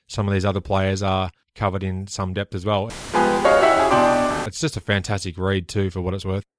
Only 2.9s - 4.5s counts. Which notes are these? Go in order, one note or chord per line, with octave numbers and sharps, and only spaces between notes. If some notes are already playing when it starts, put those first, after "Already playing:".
F3 G#3 B3 G4 G#4
C#4 F#4 G#4 C#5 D#5 F5
C#4 E4 F#4 G4 E5 F#5
E4 G#4
B2 D4 G5 C6 D6
D#1